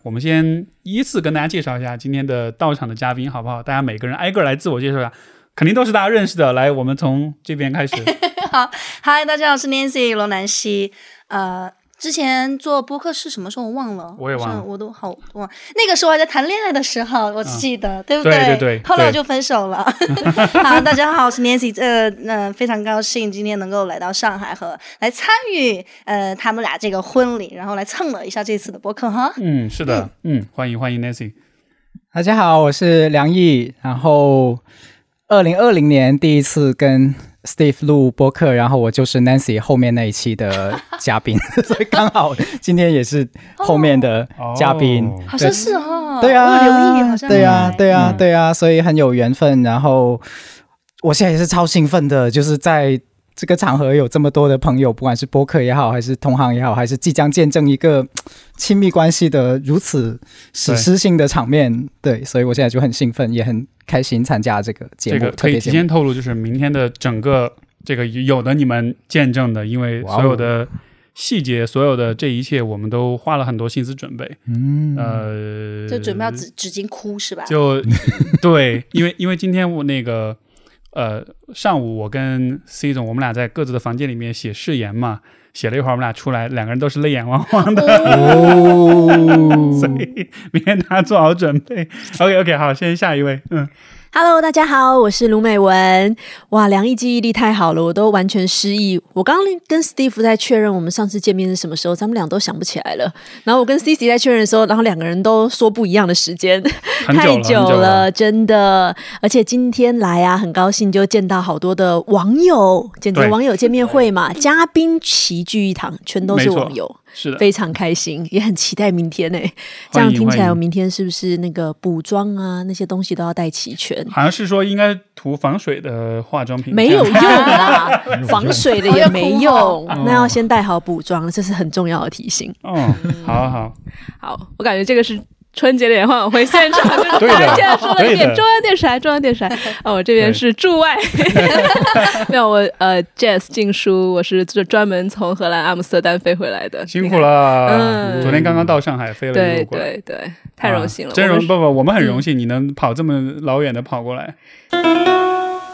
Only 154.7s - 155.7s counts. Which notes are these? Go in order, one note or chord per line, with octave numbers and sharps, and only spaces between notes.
F4
E4
F4
F#4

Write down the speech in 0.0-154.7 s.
我们先依次跟大家介绍一下今天的到场的嘉宾，好不好？大家每个人挨个来自我介绍一下，肯定都是大家认识的。来，我们从这边开始。好 嗨，大家好，我是 Nancy 罗南希。呃，之前做播客是什么时候我忘了，我也忘了我都好忘。那个时候还在谈恋爱的时候，我记得，对不对对对对对后来我就分手了。好，大家好，我是 Nancy。呃，那、非常高兴今天能够来到上海和来参与呃他们俩这个婚礼，然后来蹭了一下这次的播客哈。嗯，是的，嗯，欢迎欢迎 Nancy。大家好，我是梁毅。然后，二零二零年第一次跟 Steve 录播客，然后我就是 Nancy 后面那一期的嘉宾， 所以刚好今天也是后面的嘉宾。哦好像是哈，对啊，我有留意，好像对啊，对啊，嗯对啊，所以很有缘分。然后我现在也是超兴奋的，就是在这个场合有这么多的朋友，不管是播客也好，还是同行也好，还是即将见证一个亲密关系的如此史诗性的场面，对，所以我现在就很兴奋，也很开心参加这个节目，这个可以。提前透露，就是明天的整个这个有的你们见证的，因为所有的细节，所有的这一切，我们都花了很多心思准备。嗯，呃，就准备要纸纸巾哭是吧？就对，因为因为今天我那个 呃上午我跟 C 总我们俩在各自的房间里面写誓言嘛，写了一会儿，我们俩出来，两个人都是泪眼汪汪的，哦 所以明天大家做好准备。OK OK，好，先下一位，嗯，Hello，大家好，我是卢美文。哇，梁毅记忆力太好了，我都完全失忆。我刚刚跟 Steve 在确认我们上次见面是什么时候，咱们俩都想不起来了。然后我跟 Cici 在确认的时候，然后两个人都说不一样的时间，久 太久久了真的。而且今天来啊，很高兴就见到好多的网友，简直网友见面会嘛，嘉宾齐聚一堂，全都是网友。是的，非常开心，也很期待明天呢、这样听起来，我明天是不是那个补妆啊那些东西都要带齐全？好像是说应该涂防水的化妆品，没有用啦， 防水的也没用哦，那要先带好补妆，这是很重要的提醒。嗯，好好，好，我感觉这个是春节联欢晚会现场，就是大家说了一遍中央电视台，中央电视台。哦，我这边是驻外，没有我呃，Jazz 静书，我是专专门从荷兰阿姆斯特丹飞回来的，辛苦了，嗯昨天刚刚到上海，飞了一路过来。对对，太荣幸了，啊真荣不不，我们很荣幸你能跑这么老远的跑过来。